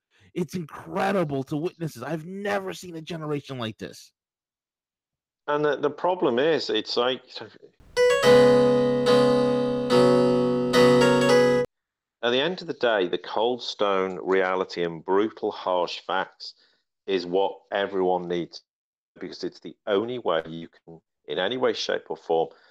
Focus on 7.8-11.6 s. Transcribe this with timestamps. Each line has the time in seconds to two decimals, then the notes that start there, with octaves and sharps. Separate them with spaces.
7.97 B4
8.10 C#5
8.23 C#3 G#3 B3 B4 D#5
9.06 C#3 G#3 B3
9.90 C#3 F#3 B3
10.73 C#3 F#3 B3 B4 D#5
11.01 A#4 C#5
11.21 C#5
11.29 G#4 B4